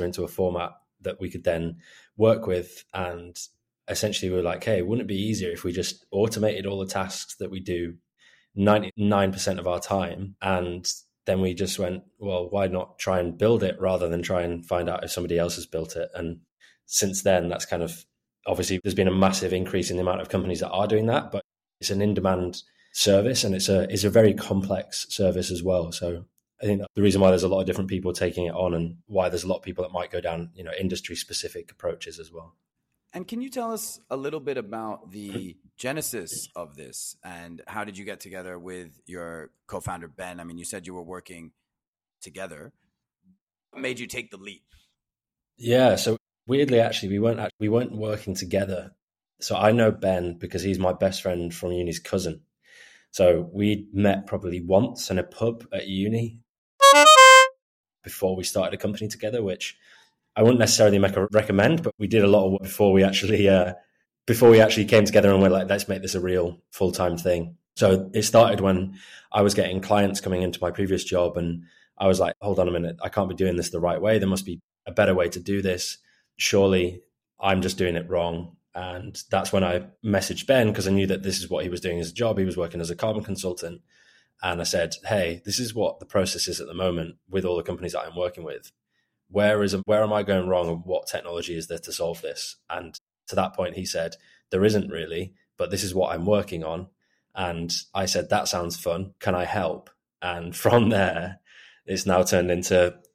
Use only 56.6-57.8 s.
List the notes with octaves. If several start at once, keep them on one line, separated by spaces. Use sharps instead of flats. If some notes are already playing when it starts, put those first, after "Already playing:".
C#5
D4
D#5
C5